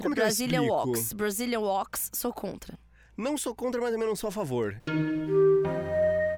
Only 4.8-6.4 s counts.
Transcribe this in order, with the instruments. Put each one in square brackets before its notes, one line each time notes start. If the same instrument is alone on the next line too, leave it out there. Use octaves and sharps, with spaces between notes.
[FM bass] D#3
[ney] G4
[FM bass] F2 [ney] D#5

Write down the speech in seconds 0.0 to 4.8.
Como eu Brazilian? Walks. Brazilian Walks, sou contra. Não sou contra, mas também não sou a favor.